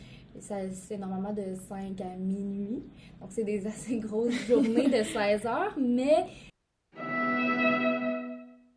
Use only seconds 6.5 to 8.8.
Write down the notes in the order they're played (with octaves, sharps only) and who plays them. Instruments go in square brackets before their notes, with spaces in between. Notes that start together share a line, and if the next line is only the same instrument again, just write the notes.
[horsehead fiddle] B3 E5